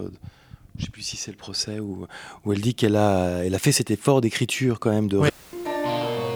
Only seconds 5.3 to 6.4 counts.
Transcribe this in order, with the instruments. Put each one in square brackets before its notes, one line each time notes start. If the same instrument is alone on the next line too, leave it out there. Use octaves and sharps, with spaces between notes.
[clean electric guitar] F4
[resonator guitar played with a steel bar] D4 D#4
[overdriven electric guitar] B2 [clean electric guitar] D3 F5 C6
[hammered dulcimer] A#2 [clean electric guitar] E4
[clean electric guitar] G#2 C#5